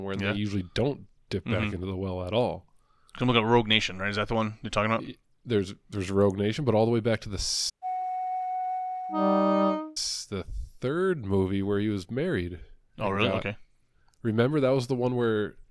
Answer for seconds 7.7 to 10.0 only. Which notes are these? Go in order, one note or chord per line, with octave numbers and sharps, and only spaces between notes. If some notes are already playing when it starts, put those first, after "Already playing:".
F#5
G3 D#4